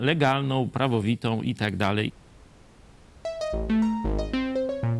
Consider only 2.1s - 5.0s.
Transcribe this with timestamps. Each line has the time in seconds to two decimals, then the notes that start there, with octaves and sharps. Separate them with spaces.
3.25 E5
3.41 D#5
3.53 A1
3.70 A3
3.82 A#5
4.04 G#1
4.19 D#5
4.33 C4
4.55 C5
4.69 C#5
4.83 A#2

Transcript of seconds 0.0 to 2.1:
legalną, prawowitą i tak dalej,